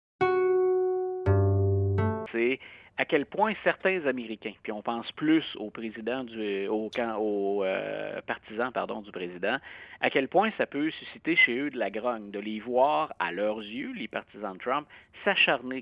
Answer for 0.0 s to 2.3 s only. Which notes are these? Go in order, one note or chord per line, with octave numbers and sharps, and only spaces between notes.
F#4
G2
A3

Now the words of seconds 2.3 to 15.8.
c'est à quel point certains Américains, puis on pense plus au président du, au, aux euh, partisans pardon du président, à quel point ça peut susciter chez eux de la grogne, de les voir à leurs yeux, les partisans de Trump, s'acharner